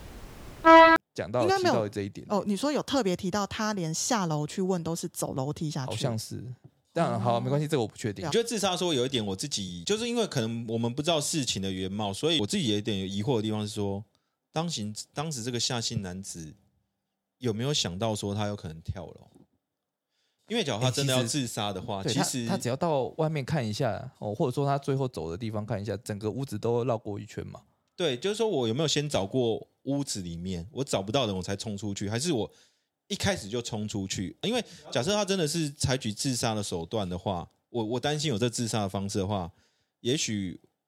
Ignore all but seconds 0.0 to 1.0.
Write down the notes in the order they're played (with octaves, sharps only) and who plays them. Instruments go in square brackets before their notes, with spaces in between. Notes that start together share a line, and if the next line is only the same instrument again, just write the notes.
[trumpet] E4